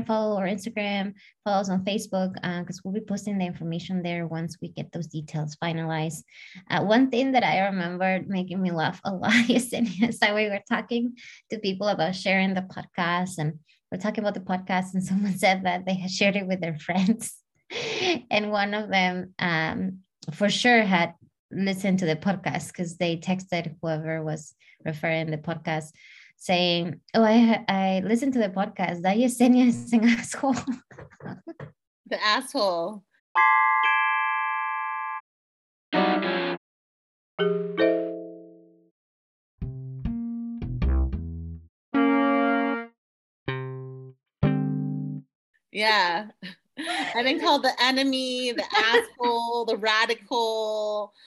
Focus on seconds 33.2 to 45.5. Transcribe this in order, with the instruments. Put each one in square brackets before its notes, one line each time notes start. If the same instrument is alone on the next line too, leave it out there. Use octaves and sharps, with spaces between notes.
[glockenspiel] A5 C6 D6 G#6 B6 C7
G#6 D7 E7 G7
[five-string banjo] F#3 G3 E4 [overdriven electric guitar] D#4 F#4
[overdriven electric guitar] F3 C#4
[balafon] F3 G4 G#4
E4 A4 C5 D#5 E5
[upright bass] C3
A#3
E1
C2
E2
[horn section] A#3 [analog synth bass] C#4
[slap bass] C3
D3 G3 A3 C4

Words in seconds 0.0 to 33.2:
Follow our Instagram. Follow us on Facebook because uh, we'll be posting the information there once we get those details finalized. Uh, one thing that I remember making me laugh a lot is that we were talking to people about sharing the podcast and we're talking about the podcast and someone said that they had shared it with their friends. And one of them um, for sure had listened to the podcast because they texted whoever was referring the podcast saying oh i i listened to the podcast. That yesenia is an asshole. The asshole.